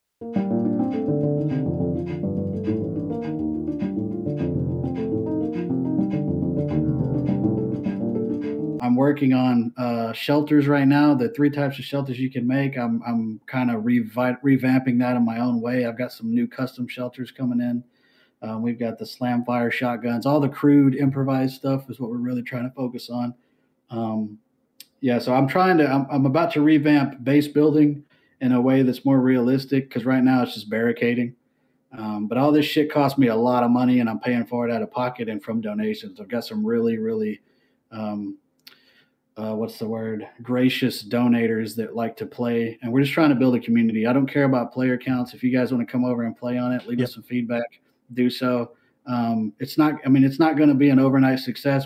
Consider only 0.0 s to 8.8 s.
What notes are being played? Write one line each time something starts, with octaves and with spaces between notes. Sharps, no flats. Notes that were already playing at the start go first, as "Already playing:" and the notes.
A#3
G3
A#2
D4
C4
A3
D3
D3
D#3
C3
F2
F2
F3
D3
G2
G2
A3
A2
A1
D4
A#3
D#3
D#2
F4
D4
G3
A2
F4
D3
F2
F1
F3
C4
A3
A2
D#4
A#3
F3
C3
D#4
G3
D3
F2
F2
D3
D#2
F1
F1
D4
G3
A2
A4
D4
G3
A#2
A4
D4
A3
D#3